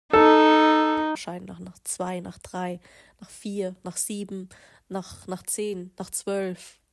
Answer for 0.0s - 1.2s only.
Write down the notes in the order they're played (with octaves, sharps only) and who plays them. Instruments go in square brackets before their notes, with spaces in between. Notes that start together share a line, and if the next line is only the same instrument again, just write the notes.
[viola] D#4 [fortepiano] A4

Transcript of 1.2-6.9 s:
scheiden, nach, nach zwei, nach drei, nach vier, nach sieben, nach, nach zehn, nach zwölf,